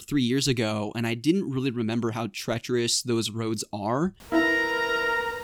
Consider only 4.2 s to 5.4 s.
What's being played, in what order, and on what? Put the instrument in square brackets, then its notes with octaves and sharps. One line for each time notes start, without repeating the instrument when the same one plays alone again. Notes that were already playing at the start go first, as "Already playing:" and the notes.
[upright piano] E4 [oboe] A#4 [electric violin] B4 A#5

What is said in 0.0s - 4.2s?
three years ago, and I didn't really remember how treacherous those roads are.